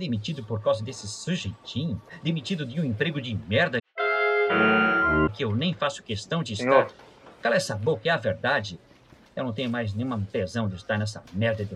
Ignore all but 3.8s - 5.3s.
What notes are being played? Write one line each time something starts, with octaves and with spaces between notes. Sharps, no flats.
G#4 C5 E5 F5
A2 D#3 E3 F#3 E4 F6
D#2 E5 C6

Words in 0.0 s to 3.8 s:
demitido por causa desse sujeitinho? Demitido de um emprego de merda